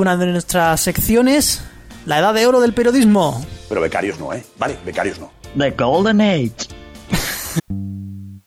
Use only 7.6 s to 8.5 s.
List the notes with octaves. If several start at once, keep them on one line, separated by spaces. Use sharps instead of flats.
G2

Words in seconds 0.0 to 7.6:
una de nuestras secciones, la edad de oro del periodismo. Pero becarios no, ¿eh? Vale, becarios no. The Golden Age.